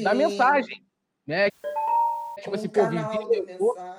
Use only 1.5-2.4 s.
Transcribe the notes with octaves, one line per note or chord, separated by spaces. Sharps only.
D5
A5
A#5